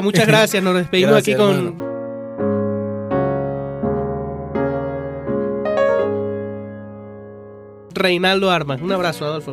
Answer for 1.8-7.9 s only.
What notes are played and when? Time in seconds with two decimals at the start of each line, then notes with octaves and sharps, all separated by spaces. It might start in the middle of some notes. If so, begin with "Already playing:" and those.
Already playing: A#2 A#3 C#4
2.38 G#2 G#3 C#4
3.11 C#2 C#3 F#3 C#4 F#4
3.83 D#2 C#3 G#3 C#4
4.54 D#2 C#3 A#3 C#4 G#4
5.27 A#2 G#3 C#4
5.65 D#5
5.77 C#5
5.89 A#4
5.99 G#2 G#3 C#4 G#4